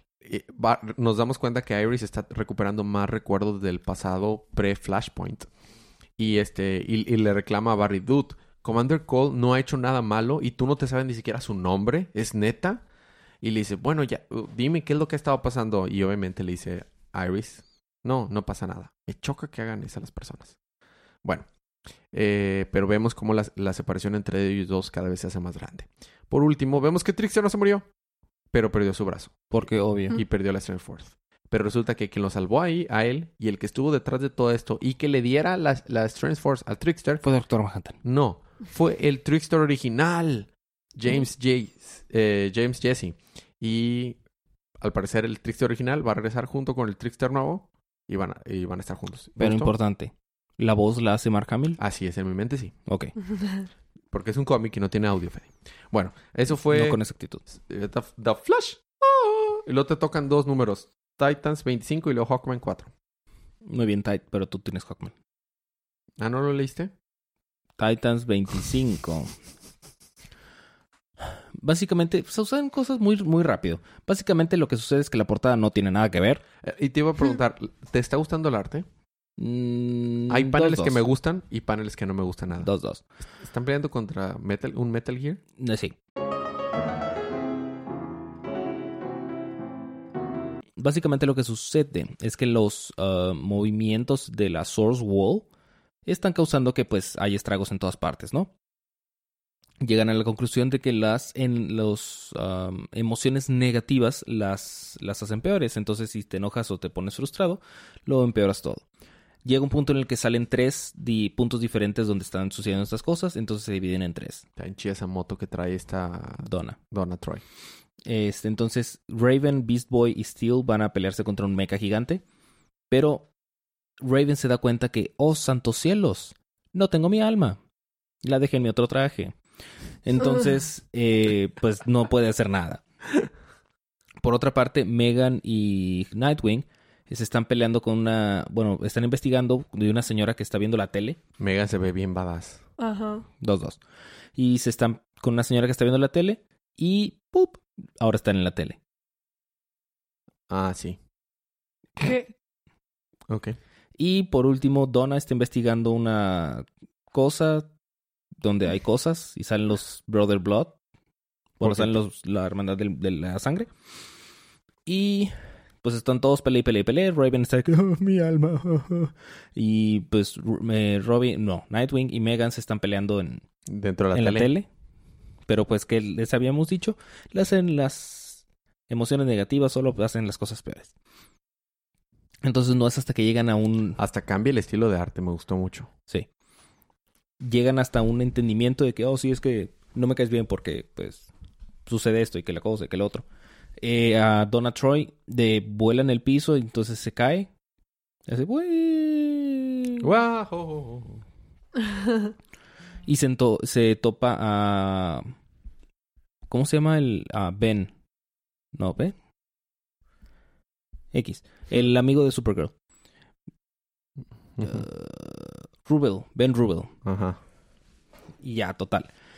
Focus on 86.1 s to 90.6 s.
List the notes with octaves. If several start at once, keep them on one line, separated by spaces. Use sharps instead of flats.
C#3 G#3 C#4 C#5
D#5
D#5
C#5
E2 D#3 A3 E5
F#5
E5
G#4
C3 E3 C4
E2 C#3 E3
C3 E3 G#3 C#4 E4
F#4
E4
C3 E3 C4 F#4
E4
A2 E3 C4
E2 C3 D#3 F#4
E4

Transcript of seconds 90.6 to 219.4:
Básicamente lo que sucede es que los ah, movimientos de la Source Wall están causando que pues hay estragos en todas partes, ¿no? Llegan a la conclusión de que las en los am, emociones negativas las, las hacen peores. Entonces, si te enojas o te pones frustrado, lo empeoras todo. Llega un punto en el que salen tres di- puntos diferentes donde están sucediendo estas cosas, entonces se dividen en tres. Está en chida esa moto que trae esta Donna. Donna Troy. Este, entonces, Raven, Beast Boy y Steel van a pelearse contra un mecha gigante. Pero Raven se da cuenta que, oh santos cielos, no tengo mi alma. La dejé en mi otro traje. Entonces, eh, pues no puede hacer nada. Por otra parte, Megan y Nightwing se están peleando con una. Bueno, están investigando de una señora que está viendo la tele. Megan se ve bien badass. Ajá. Dos, dos. Y se están con una señora que está viendo la tele. Y ¡pup! Ahora están en la tele. Ah, sí. ¿Qué? Ok. Y por último, Donna está investigando una cosa donde hay cosas y salen los Brother Blood. Bueno, salen los, la hermandad de, la sangre. Y pues están todos pelea y pelea y pelea. Raven está que, "Oh, mi alma. y pues eh, Robin, no, Nightwing y Megan se están peleando en, Dentro de la en tele. la tele. Pero pues que les habíamos dicho, le hacen las emociones negativas, solo hacen las cosas peores. Entonces no es hasta que llegan a un... Hasta cambia el estilo de arte, me gustó mucho. Sí. Llegan hasta un entendimiento de que, oh, sí, es que no me caes bien porque, pues, sucede esto y que la cosa y que lo otro. Eh, a Donna Troy de vuela en el piso y entonces se cae. Y hace. Y se, topa a... ¿Cómo se llama el...? A Ben. No, Ben. X. El amigo de Supergirl. Uh, Rubel. Ben Rubel. Ajá. Y ya, total.